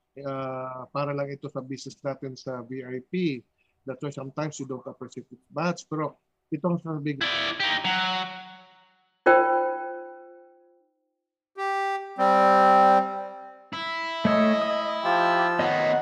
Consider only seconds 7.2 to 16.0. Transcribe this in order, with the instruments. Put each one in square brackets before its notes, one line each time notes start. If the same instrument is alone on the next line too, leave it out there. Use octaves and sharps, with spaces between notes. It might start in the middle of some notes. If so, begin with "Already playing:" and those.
[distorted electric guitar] E4 D5
D#4 G4
F#3
[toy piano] D#4 F4 A#4 C5 G5
[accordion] G4
G3 C4
[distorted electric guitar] E4
[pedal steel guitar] A3 C#5 E6 [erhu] D#5
[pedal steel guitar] D#6
[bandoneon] F3 F4 E6 [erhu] G4
[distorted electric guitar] D#3 B3 [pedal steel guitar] C#5 D#5 [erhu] F#5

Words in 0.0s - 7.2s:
uh, para lang ito sa business natin sa VIP. That's why sometimes you don't appreciate it much. Pero itong sasabihin